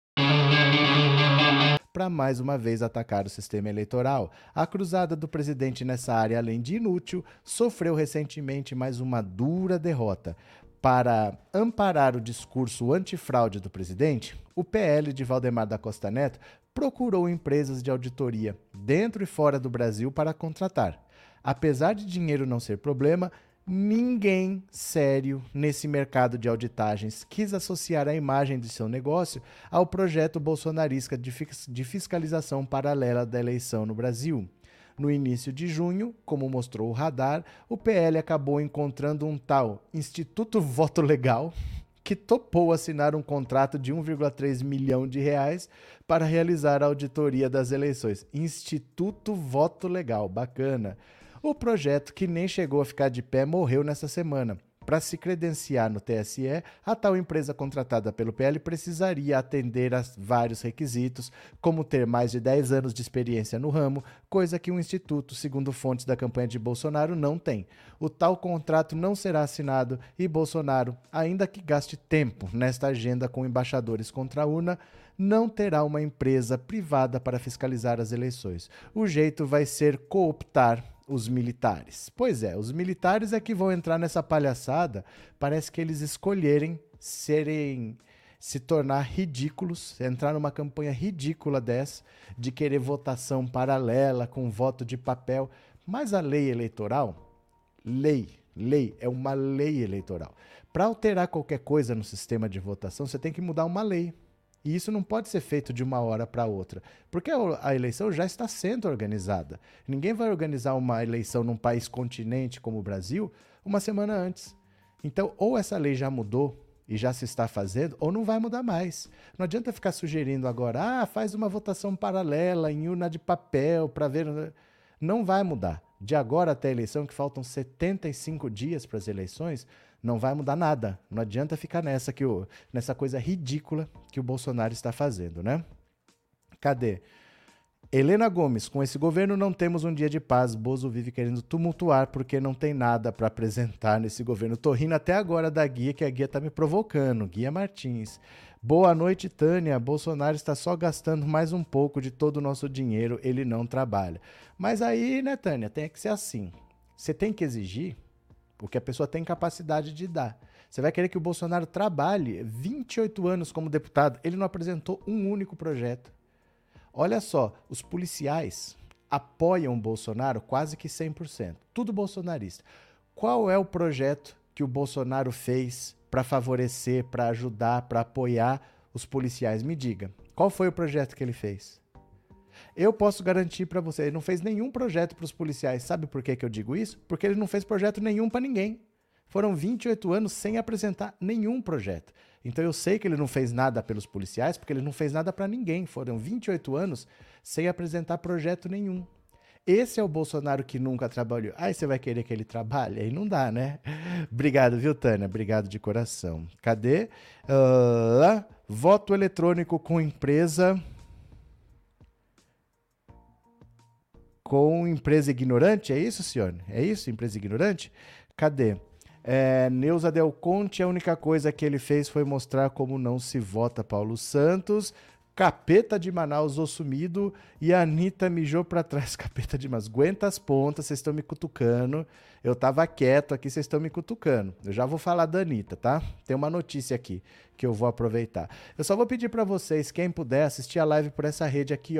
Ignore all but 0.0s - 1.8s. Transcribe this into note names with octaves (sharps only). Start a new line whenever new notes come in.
C#3
D3
C#3
D3
C#3
D3
C#3
D3
C#3
D3
C#3
D3
C#3
D3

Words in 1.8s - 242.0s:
para mais uma vez atacar o sistema eleitoral. A cruzada do presidente nessa área, além de inútil, sofreu recentemente mais uma dura derrota. Para amparar o discurso antifraude do presidente, o PL de Valdemar da Costa Neto procurou empresas de auditoria dentro e fora do Brasil para contratar. Apesar de dinheiro não ser problema, ninguém sério nesse mercado de auditagens quis associar a imagem de seu negócio ao projeto bolsonarista de fiscalização paralela da eleição no Brasil. No início de junho, como mostrou o radar, o PL acabou encontrando um tal Instituto Voto Legal que topou assinar um contrato de 1,3 milhão de reais para realizar a auditoria das eleições. Instituto Voto Legal, bacana. O projeto, que nem chegou a ficar de pé, morreu nessa semana. Para se credenciar no TSE, a tal empresa contratada pelo PL precisaria atender a vários requisitos, como ter mais de 10 anos de experiência no ramo, coisa que o Instituto, segundo fontes da campanha de Bolsonaro, não tem. O tal contrato não será assinado e Bolsonaro, ainda que gaste tempo nesta agenda com embaixadores contra a urna, não terá uma empresa privada para fiscalizar as eleições. O jeito vai ser cooptar os militares. Pois é, os militares é que vão entrar nessa palhaçada. Parece que eles escolherem serem se tornar ridículos, entrar numa campanha ridícula dessa de querer votação paralela com voto de papel. Mas a lei eleitoral, lei, lei é uma lei eleitoral. Para alterar qualquer coisa no sistema de votação, você tem que mudar uma lei. E isso não pode ser feito de uma hora para outra, porque a eleição já está sendo organizada. Ninguém vai organizar uma eleição num país continente como o Brasil uma semana antes. Então, ou essa lei já mudou e já se está fazendo, ou não vai mudar mais. Não adianta ficar sugerindo agora, ah, faz uma votação paralela em urna de papel para ver. Não vai mudar. De agora até a eleição, que faltam 75 dias para as eleições, não vai mudar nada. Não adianta ficar nessa que o, nessa coisa ridícula que o Bolsonaro está fazendo, né? Cadê? Helena Gomes, com esse governo não temos um dia de paz. Bozo vive querendo tumultuar porque não tem nada para apresentar nesse governo. Tô rindo até agora da guia, que a guia tá me provocando. Guia Martins. Boa noite, Tânia. Bolsonaro está só gastando mais um pouco de todo o nosso dinheiro, ele não trabalha. Mas aí, né, Tânia, tem que ser assim. Você tem que exigir o que a pessoa tem capacidade de dar. Você vai querer que o Bolsonaro trabalhe 28 anos como deputado. Ele não apresentou um único projeto. Olha só, os policiais apoiam o Bolsonaro quase que 100%. Tudo bolsonarista. Qual é o projeto que o Bolsonaro fez para favorecer, para ajudar, para apoiar os policiais? Me diga. Qual foi o projeto que ele fez? Eu posso garantir para você, ele não fez nenhum projeto para os policiais. Sabe por que, que eu digo isso? Porque ele não fez projeto nenhum para ninguém. Foram 28 anos sem apresentar nenhum projeto. Então eu sei que ele não fez nada pelos policiais, porque ele não fez nada para ninguém. Foram 28 anos sem apresentar projeto nenhum. Esse é o Bolsonaro que nunca trabalhou. Aí você vai querer que ele trabalhe? Aí não dá, né? Obrigado, viu, Tânia? Obrigado de coração. Cadê? Uh, voto eletrônico com empresa. Com empresa ignorante? É isso, senhor? É isso, empresa ignorante? Cadê? É, Neuza Del Conte, a única coisa que ele fez foi mostrar como não se vota Paulo Santos. Capeta de Manaus, o sumido, e a Anitta mijou pra trás. Capeta de Manaus, aguenta as pontas, vocês estão me cutucando. Eu tava quieto aqui, vocês estão me cutucando. Eu já vou falar da Anitta, tá? Tem uma notícia aqui que eu vou aproveitar. Eu só vou pedir para vocês, quem puder, assistir a live por essa rede aqui,